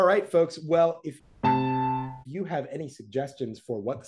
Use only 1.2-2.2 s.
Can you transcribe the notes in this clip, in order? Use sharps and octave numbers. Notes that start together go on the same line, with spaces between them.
C3 A5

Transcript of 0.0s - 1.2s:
right, folks. Well, if